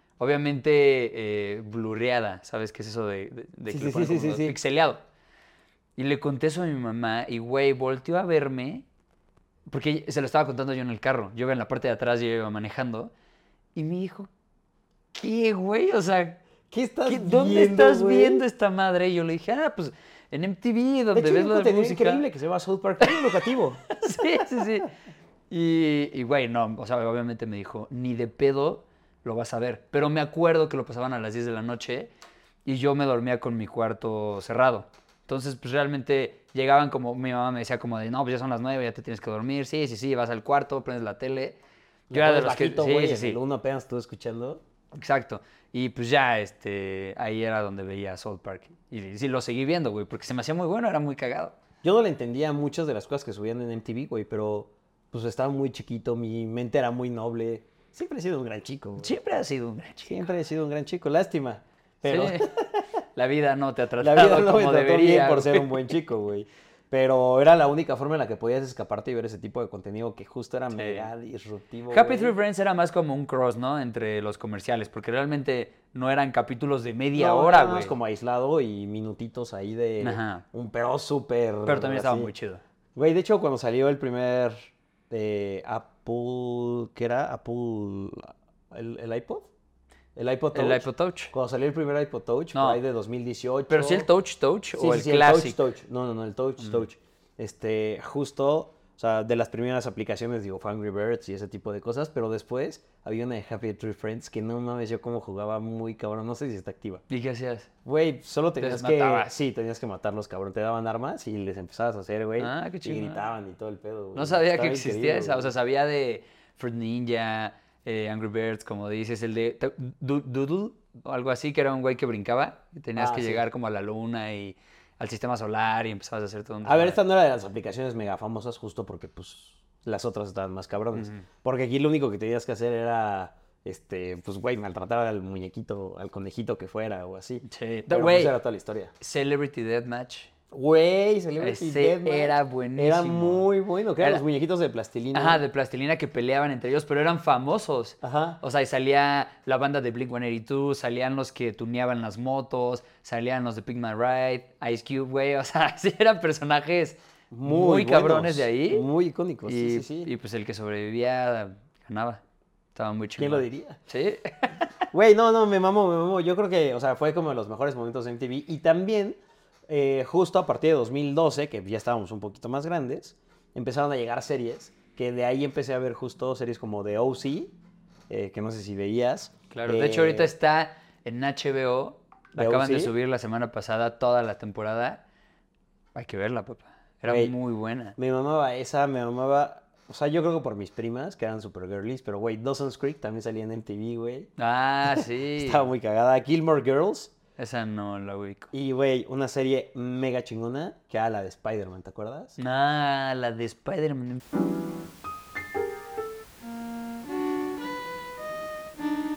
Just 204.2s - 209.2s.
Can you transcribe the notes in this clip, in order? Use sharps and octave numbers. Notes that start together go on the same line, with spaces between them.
E3 F#3 G3 B3 C#4 D4
D#6
A6 C7
G4 G#4 A#4
A4
A#3
D4 F#4
B4
D#5
D4 D#4